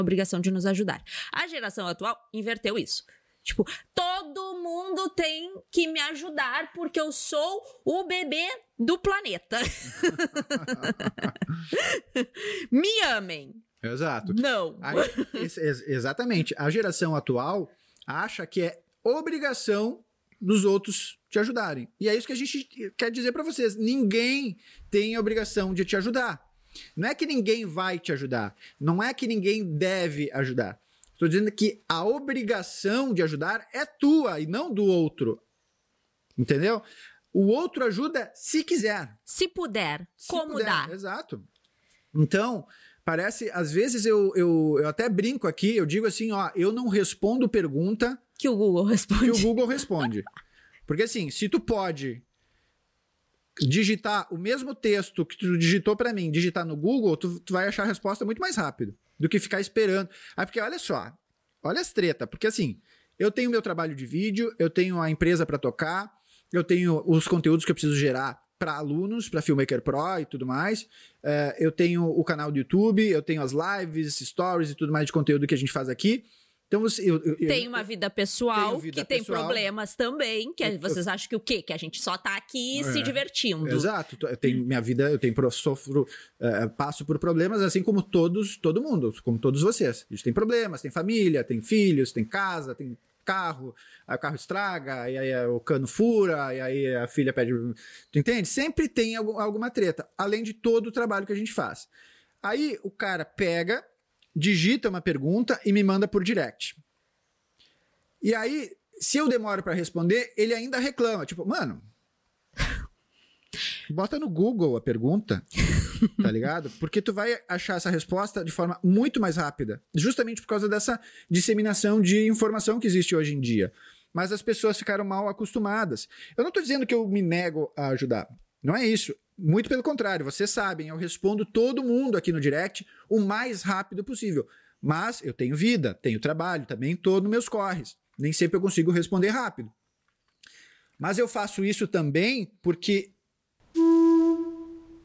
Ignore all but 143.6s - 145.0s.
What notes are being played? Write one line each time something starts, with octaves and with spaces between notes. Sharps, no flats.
E4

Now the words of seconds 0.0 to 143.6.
obrigação de nos ajudar. A geração atual inverteu isso. Tipo, todo mundo tem que me ajudar porque eu sou o bebê do planeta. me amem. Exato. Não. Aí, ex- ex- exatamente. A geração atual acha que é obrigação dos outros te ajudarem. E é isso que a gente quer dizer pra vocês. Ninguém tem a obrigação de te ajudar. Não é que ninguém vai te ajudar. Não é que ninguém deve ajudar. Estou dizendo que a obrigação de ajudar é tua e não do outro. Entendeu? O outro ajuda se quiser. Se puder, Se como puder, dá? Exato. Então, parece, às vezes eu, eu, eu até brinco aqui, eu digo assim, ó, eu não respondo pergunta Que o Google responde. que o Google responde. Porque assim, se tu pode digitar o mesmo texto que tu digitou pra mim, digitar no Google, tu, tu vai achar a resposta muito mais rápido do que ficar esperando. Aí porque olha só, olha as treta, porque assim, eu tenho meu trabalho de vídeo, eu tenho a empresa pra tocar, eu tenho os conteúdos que eu preciso gerar para alunos, para Filmmaker Pro e tudo mais. É, eu tenho o canal do YouTube, eu tenho as lives, stories e tudo mais de conteúdo que a gente faz aqui. Então você, eu, eu- Tem uma vida pessoal vida que tem pessoal. problemas também, que é- vocês acham que o quê? Que a gente só tá aqui se É. divertindo. Exato. Eu tenho minha vida, eu tenho sofro, eh, passo por problemas, assim como todos, todo mundo, como todos vocês. A gente tem problemas, tem família, tem filhos, tem casa, tem carro, aí o carro estraga, e aí eh, o cano fura, e aí a filha pede. Tu entende? Sempre tem algum- alguma treta, além de todo o trabalho que a gente faz. Aí o cara pega, digita uma pergunta e me manda por direct. E aí, se eu demoro pra responder, ele ainda reclama, tipo, mano, Bota no Google a pergunta, tá ligado? Porque tu vai achar essa resposta de forma muito mais rápida, justamente por causa dessa disseminação de informação que existe hoje em dia. Mas as pessoas ficaram mal acostumadas. Eu não tô dizendo que eu me nego a ajudar. Não é isso. Muito pelo contrário, vocês sabem, eu respondo todo mundo aqui no direct o mais rápido possível. Mas eu tenho vida, tenho trabalho, também tô nos meus corres. Nem sempre eu consigo responder rápido. Mas eu faço isso também porque